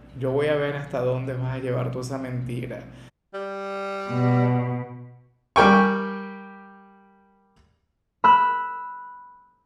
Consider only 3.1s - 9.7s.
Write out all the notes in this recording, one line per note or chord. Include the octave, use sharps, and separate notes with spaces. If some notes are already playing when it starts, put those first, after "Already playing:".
G3
B2
G3 G4 A#4 G5 G#5 C#6
B5 E6 F#6